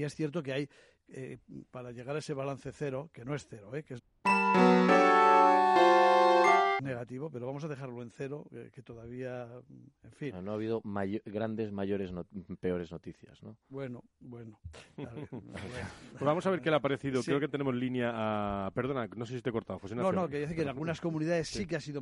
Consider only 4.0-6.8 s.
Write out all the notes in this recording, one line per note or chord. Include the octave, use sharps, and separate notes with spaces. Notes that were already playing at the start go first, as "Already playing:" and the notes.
G3 A#4 A5 B5 E7
F#3 B3
G3 D4 F#4 G4 A4 C#5 A5
F4 C5
G4 F5 C7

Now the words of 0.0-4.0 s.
es cierto que hay, eh, para llegar a ese balance cero, que no es cero, que es